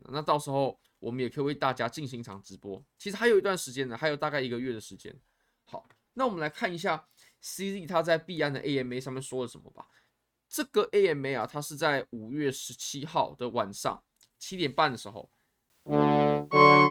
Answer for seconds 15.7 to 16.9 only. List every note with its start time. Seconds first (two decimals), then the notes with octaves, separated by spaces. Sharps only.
15.88 D2 D3
16.53 D3 F#3 C6 C#6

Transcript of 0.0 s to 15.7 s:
那到时候我们也可以为大家进行一场直播。其实还有一段时间呢，还有大概一个月的时间。好，那我们来看一下 CZ 他在币安的 AMA 上面说了什么吧。这个 AMA 啊，它是在五月十七号的晚上 七点半的时候。